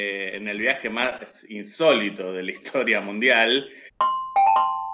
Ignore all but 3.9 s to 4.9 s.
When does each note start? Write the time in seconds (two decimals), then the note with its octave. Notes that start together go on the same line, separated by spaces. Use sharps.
4.01 C6
4.36 G5
4.46 A5
4.56 C6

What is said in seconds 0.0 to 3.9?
eh, en el viaje más insólito de la historia mundial,